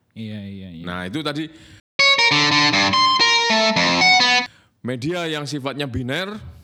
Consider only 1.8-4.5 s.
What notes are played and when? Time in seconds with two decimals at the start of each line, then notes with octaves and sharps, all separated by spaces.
2.00 C#5
2.19 A#4
2.32 D3
2.51 D3
2.73 G2
2.94 C6
3.21 A#4
3.50 A3
3.76 F2
4.01 F#5
4.20 B3